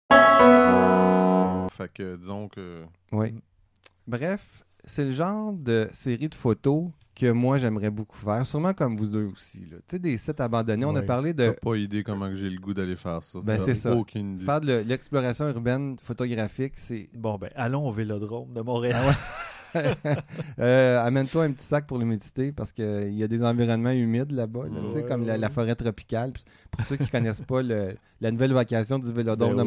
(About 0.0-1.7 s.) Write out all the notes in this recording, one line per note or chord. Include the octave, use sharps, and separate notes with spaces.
C#4 C#5 E5
B3
F#2